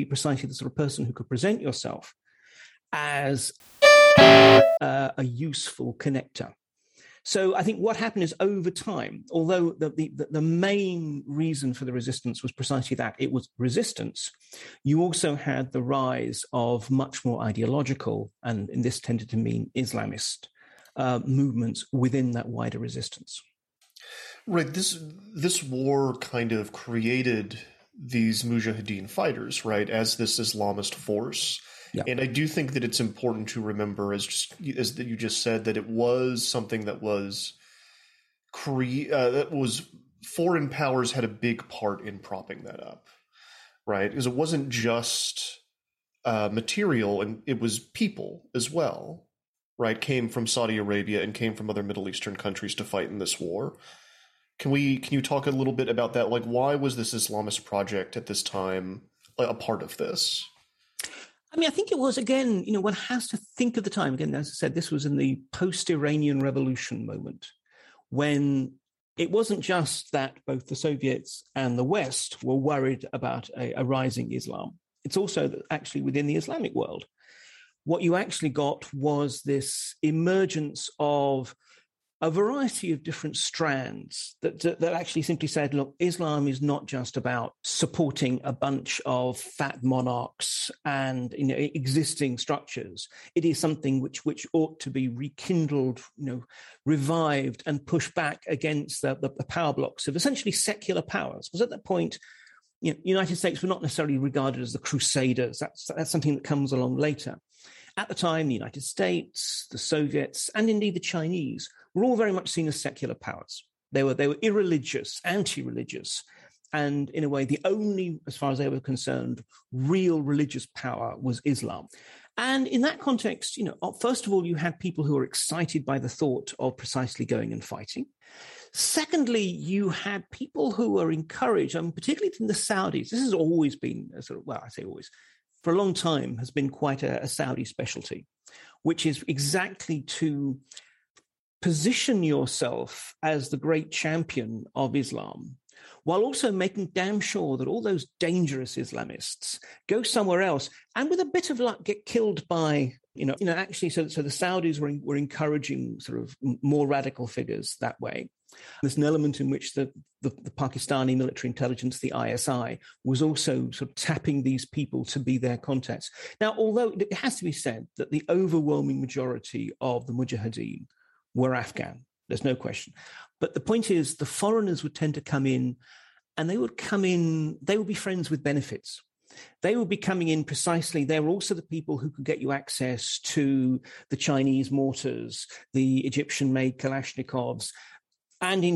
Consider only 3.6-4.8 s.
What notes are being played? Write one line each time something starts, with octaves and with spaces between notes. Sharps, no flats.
D5
C#4 G4 E5